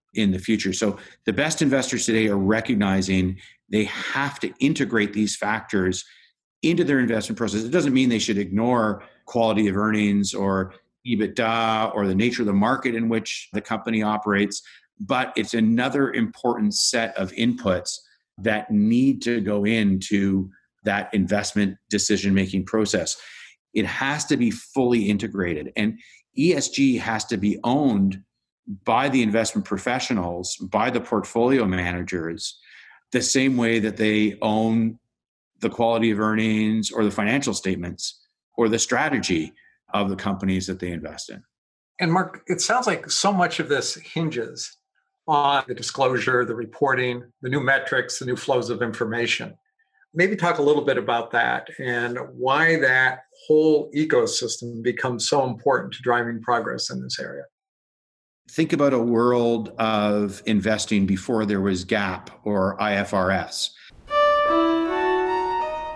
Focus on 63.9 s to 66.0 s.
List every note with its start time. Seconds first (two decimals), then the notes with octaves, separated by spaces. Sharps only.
64.09 D5
64.48 E4
64.88 F#4 A5
65.27 A#5
65.62 D#5